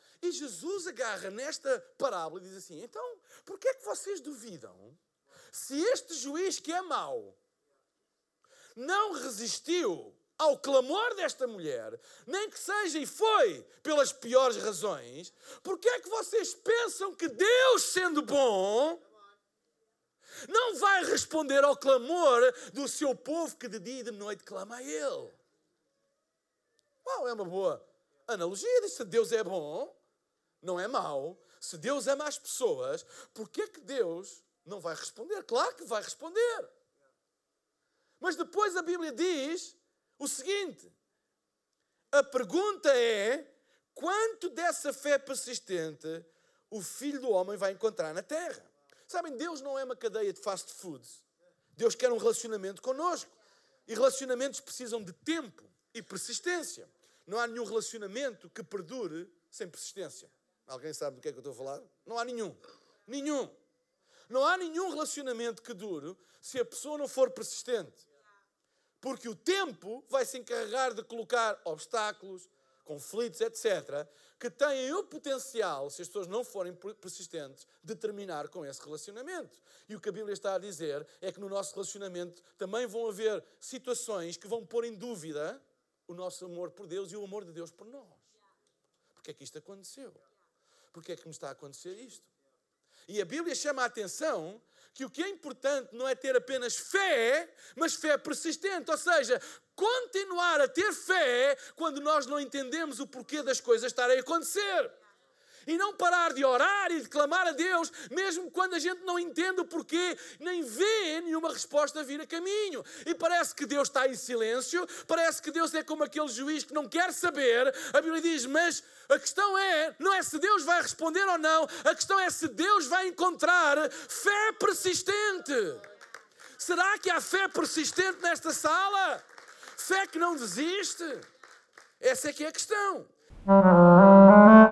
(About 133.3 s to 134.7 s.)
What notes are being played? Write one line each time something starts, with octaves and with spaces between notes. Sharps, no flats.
G3
F#3
F3
G3
G#3
A3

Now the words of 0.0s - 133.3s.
E Jesus agarra nesta parábola e diz assim: então, por que é que vocês duvidam se este juiz que é mau não resistiu ao clamor desta mulher, nem que seja e foi pelas piores razões, porque é que vocês pensam que Deus, sendo bom, não vai responder ao clamor do seu povo que de dia e de noite clama a Ele? Uau, é uma boa analogia. Se Deus é bom, não é mau. Se Deus ama as pessoas, que é que Deus não vai responder. Claro que vai responder. Mas depois a Bíblia diz o seguinte: a pergunta é quanto dessa fé persistente o Filho do Homem vai encontrar na terra. Sabem, Deus não é uma cadeia de fast foods. Deus quer um relacionamento conosco. E relacionamentos precisam de tempo e persistência. Não há nenhum relacionamento que perdure sem persistência. Alguém sabe do que é que eu estou a falar? Não há nenhum. Nenhum. Não há nenhum relacionamento que dure se a pessoa não for persistente. Porque o tempo vai se encarregar de colocar obstáculos, conflitos, etc., que têm o potencial, se as pessoas não forem persistentes, de terminar com esse relacionamento. E o que a Bíblia está a dizer é que no nosso relacionamento também vão haver situações que vão pôr em dúvida o nosso amor por Deus e o amor de Deus por nós. Porque é que isto aconteceu? Porque é que me está a acontecer isto? E a Bíblia chama a atenção que o que é importante não é ter apenas fé, mas fé persistente, ou seja, continuar a ter fé quando nós não entendemos o porquê das coisas estarem a acontecer e não parar de orar e de clamar a Deus, mesmo quando a gente não entende o porquê, nem vê nenhuma resposta vir a caminho. E parece que Deus está em silêncio, parece que Deus é como aquele juiz que não quer saber. A Bíblia diz: Mas a questão é, não é se Deus vai responder ou não, a questão é se Deus vai encontrar fé persistente. Será que há fé persistente nesta sala? Fé que não desiste? Essa é que é a questão.